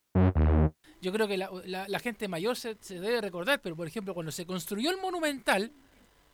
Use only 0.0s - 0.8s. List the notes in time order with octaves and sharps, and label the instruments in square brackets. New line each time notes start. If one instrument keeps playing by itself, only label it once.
[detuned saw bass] F#2
D#2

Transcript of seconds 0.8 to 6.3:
yo creo que la, gente mayor se, debe recordar, pero por ejemplo, cuando se construyó el Monumental,